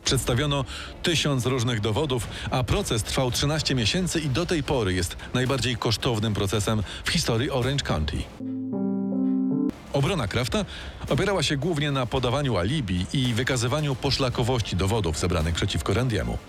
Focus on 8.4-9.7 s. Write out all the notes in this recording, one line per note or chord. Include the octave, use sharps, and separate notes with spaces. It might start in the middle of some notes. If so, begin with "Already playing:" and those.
Already playing: A2 C4
G3
C4
D3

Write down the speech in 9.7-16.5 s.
Obrona Krafta opierała się głównie na podawaniu alibi i wykazywaniu poszlakowości dowodów zebranych przeciwko Randiemu.